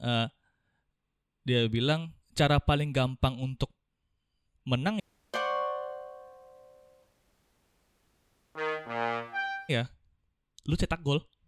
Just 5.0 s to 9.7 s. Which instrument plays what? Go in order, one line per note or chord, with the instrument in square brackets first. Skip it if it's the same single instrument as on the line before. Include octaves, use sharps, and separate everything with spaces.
[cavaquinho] C5 D5 F#5 C#6
[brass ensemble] D#3
A#2
G5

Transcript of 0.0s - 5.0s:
uh, dia bilang cara paling gampang untuk menang